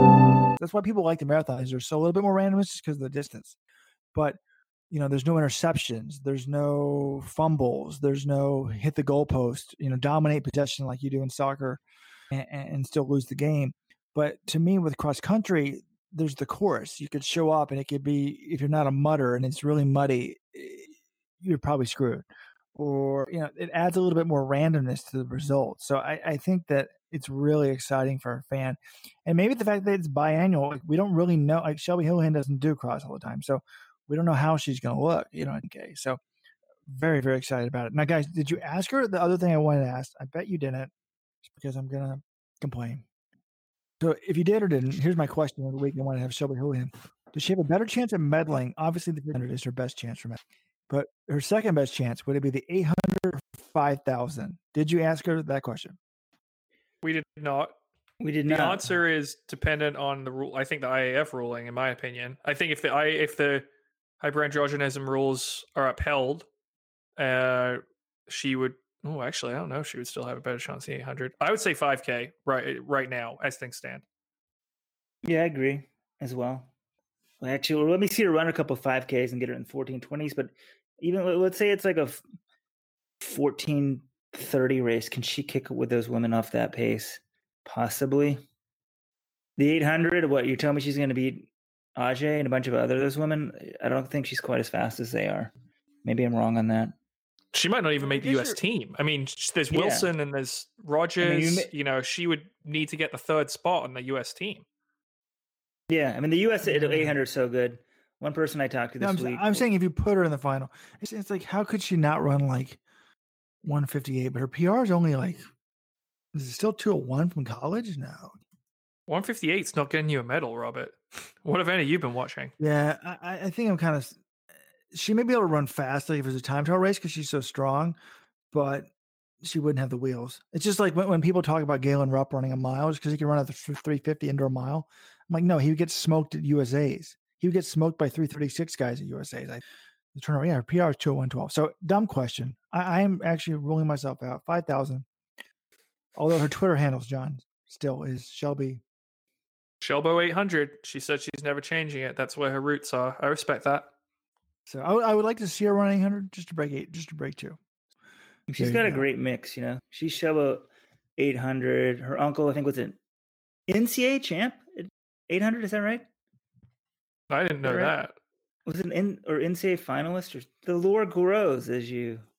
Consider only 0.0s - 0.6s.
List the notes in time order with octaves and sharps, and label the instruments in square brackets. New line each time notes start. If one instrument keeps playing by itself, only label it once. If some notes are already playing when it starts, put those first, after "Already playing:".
Already playing: [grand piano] C3 G3 B3 D4 [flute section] A5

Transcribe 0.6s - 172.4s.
That's why people like the marathon is there's so a little bit more randomness just because of the distance. But you know, there's no interceptions, there's no fumbles, there's no hit the goalpost, you know, dominate possession like you do in soccer and, and still lose the game. But to me, with cross country, there's the course. You could show up and it could be if you're not a mutter and it's really muddy, eh, you're probably screwed or you know it adds a little bit more randomness to the results so i, I think that it's really exciting for a fan. And maybe the fact that it's biannual like we don't really know like shelby houlihan doesn't do cross all the time so we don't know how she's going to look you know okay so very very excited about it. Now guys did you ask her the other thing i wanted to ask? I bet you didn't because i'm going to complain. So if you did or didn't here's my question of the week i want to have shelby houlihan. Does she have a better chance of medaling obviously the 100 is her best chance for medaling but her second best chance would it be the 800 5000? Did you ask her that question? We did not. We did the not. The answer is dependent on the rule. I think the IAAF ruling, in my opinion. I think if the I if the hyperandrogenism rules are upheld, uh, she would. Oh, actually, I don't know. She would still have a better chance than 800. I would say 5K right right now as things stand. Yeah, I agree as well. Actually, let me see her run a couple 5Ks and get her in 1420s. But even let's say it's like a 1430 race. Can she kick with those women off that pace? Possibly. The 800, what you're telling me she's going to beat Ajeé and a bunch of other those women? I don't think she's quite as fast as they are. Maybe I'm wrong on that. She might not even make the U.S. team. I mean, there's Wilson yeah. and there's Rogers. I mean, you, may- you know, she would need to get the third spot on the U.S. team. Yeah, I mean the U.S. at 800 is so good. One person I talked to this no, I'm, week. I'm saying if you put her in the final, it's, it's, like how could she not run like 158? But her PR is only like is it still 201 from college? No, 158 is not getting you a medal, Robert. What event have you been watching? Yeah, I, I think I'm kind of. She may be able to run fast like if it's a time trial race because she's so strong, but she wouldn't have the wheels. It's just like when, when people talk about Galen Rupp running a mile just because he can run at the 350 indoor mile. I'm like, no, he would get smoked at USA's. He would get smoked by 336 guys at USA's. I the turnaround, yeah, PR is 20112. So dumb question. I, I am actually ruling myself out. 5,000. Although her Twitter handles, John, still is Shelby. Shelbo 800. She said she's never changing it. That's where her roots are. I respect that. So I, w- I would like to see her run 800 just to break eight, just to break two. She's got a great mix, you know. She's Shelbo 800. Her uncle, I think, was an NCAA champ 800. Is that right? I didn't know that. Was an N or NCAA finalist or the lore grows as you.